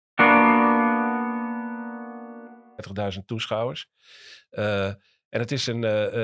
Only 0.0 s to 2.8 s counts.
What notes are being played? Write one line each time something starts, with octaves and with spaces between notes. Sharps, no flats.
A#3 B3 D4 F#4